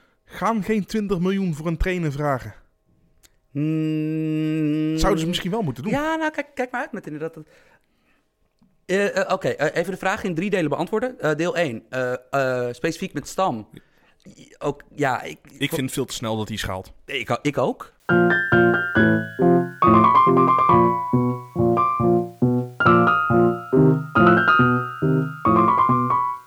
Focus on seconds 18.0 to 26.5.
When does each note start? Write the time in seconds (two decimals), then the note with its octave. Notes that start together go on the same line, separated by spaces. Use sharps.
18.09 A#2 F3 F6 G6
18.30 G6 A6
18.52 A#2 F3 F6 G6
18.74 F6 G6
18.95 A2 E3 F#6 G#6
19.39 C3 F3
19.82 A2 F3 C#6 D#6
19.94 C6 D6
20.04 B5 C#6
20.15 C6 D6
20.26 C3 F3
20.37 C6 D6
20.48 C6 D6
20.59 C6 D6
20.69 A#2 F3 B5 C#6
21.13 B2
21.55 A#2 F3
21.77 C6 D6
21.99 A#2 F3
22.42 B2
22.80 F6
22.85 A#2 F3 D6 E6
23.07 D#6 F6
23.30 A#2 F3
23.73 C3 D#3
24.15 A2 F3 D#6 F6
24.26 E6 F#6
24.37 F6 G6
24.48 D#6 F6
24.59 B2
25.02 C3 D#3
25.45 A2 F3 C#6 D#6
25.56 C6 D6
25.68 B5 C#6
25.78 C6 D6
25.89 B2 C6 D6
26.10 B5 C#6